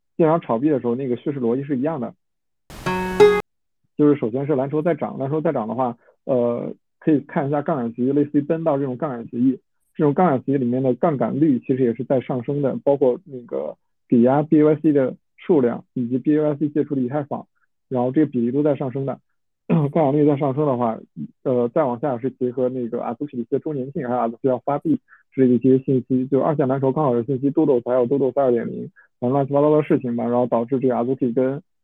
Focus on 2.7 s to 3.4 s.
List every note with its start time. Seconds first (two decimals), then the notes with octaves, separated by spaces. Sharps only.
2.86 F#3
3.20 G#4